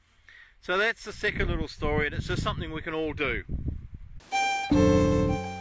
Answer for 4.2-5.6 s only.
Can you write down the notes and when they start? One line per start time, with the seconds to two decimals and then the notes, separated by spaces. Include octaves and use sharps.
4.32 G5
4.71 D#1 F#2 D4 A4 C5
5.28 G5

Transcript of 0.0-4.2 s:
So that's the second little story, and it's just something we can all do.